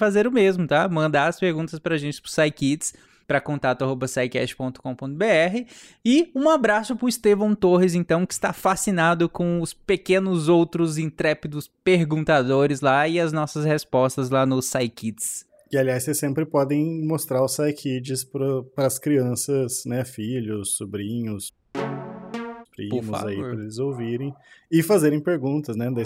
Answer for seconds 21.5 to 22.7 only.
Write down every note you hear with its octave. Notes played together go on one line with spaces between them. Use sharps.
C#3 F#3 A3
A#3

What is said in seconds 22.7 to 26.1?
primos aí, para eles ouvirem e fazerem perguntas, né? Daí